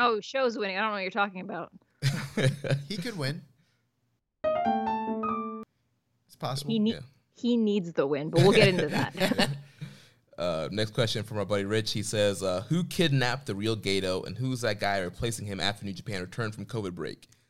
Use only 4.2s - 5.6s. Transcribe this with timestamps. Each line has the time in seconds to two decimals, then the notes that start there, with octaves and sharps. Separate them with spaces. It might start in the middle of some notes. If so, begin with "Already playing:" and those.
4.44 D#5
4.55 F5
4.65 A3 G5
4.86 A5
5.07 A3
5.23 D#6
5.29 D6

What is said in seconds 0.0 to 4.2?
Oh, Sho's winning. I don't know what you're talking about. he could win.